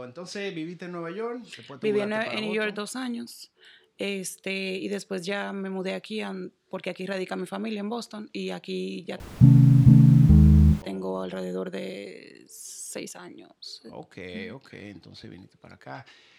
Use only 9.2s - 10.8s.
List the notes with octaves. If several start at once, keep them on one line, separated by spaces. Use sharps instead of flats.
C3 D#3 A3 C#4
C3 D#3 A3 C#4
D#2 D#3 G#3